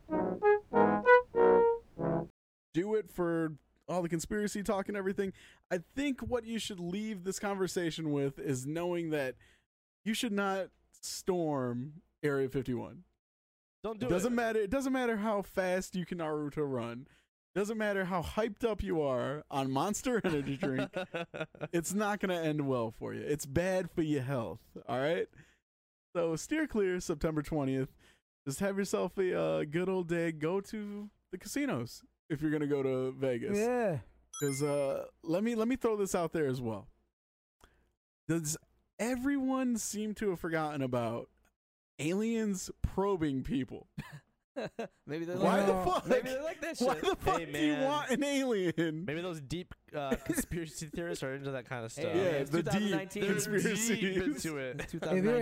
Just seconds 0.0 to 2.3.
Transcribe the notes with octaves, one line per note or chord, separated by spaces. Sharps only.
A#1 G#2 F#3 D#4
G#4
G#2 E3 G#3 B3 A#4
B4
B1 B2 F#3 A#4
C#2 C#3 E3